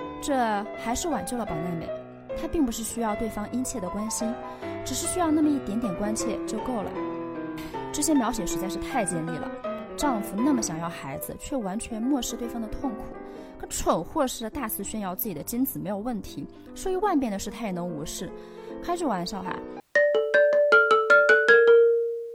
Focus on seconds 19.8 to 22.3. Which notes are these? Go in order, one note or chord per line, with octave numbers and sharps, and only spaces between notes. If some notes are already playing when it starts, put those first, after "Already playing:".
D5 A#6
A4
D5 G6
D5
A4 F6
A4 E6
D5 F6
A4 F#6
A#4 G#6
A#4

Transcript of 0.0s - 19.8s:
：“这还是挽救了宝奈美，她并不是需要对方殷切的关心，只是需要那么一点点关切就够了。”这些描写实在是太尖利了。丈夫那么想要孩子，却完全漠视对方的痛苦，可蠢货似的大肆炫耀自己的精子没有问题，说一万遍的事他也能无视，开着玩笑哈。